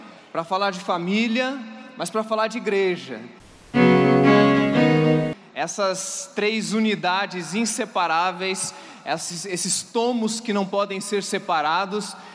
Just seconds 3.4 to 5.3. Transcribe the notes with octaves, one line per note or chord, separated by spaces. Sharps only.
C#3 F#3 B3
G#3 C#4
D#3 B3 D#4